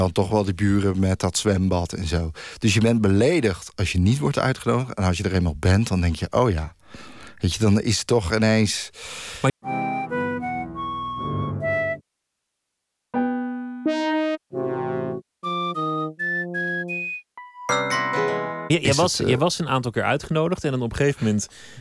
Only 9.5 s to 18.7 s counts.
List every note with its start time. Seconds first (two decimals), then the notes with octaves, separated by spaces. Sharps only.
9.65 C3 E3 G#3 G5
10.10 G1 B3 B4
10.41 B1 E2 F#5
10.76 C#6
11.18 G1 D2 G#2
11.61 E5
13.14 B3 G5
13.86 D#4
14.53 A1 C3 F#4
15.43 F3 D6
15.75 D#3 D#6
16.19 F3 A6
16.54 G#6
16.89 D#7
17.37 B5
17.69 C3 G3 C#4 B4 D5 E6 F#6 C7
17.90 B3 E4 C6 A#6 C#7
18.13 E3 F#3 B3 G#4 B4
18.28 G#3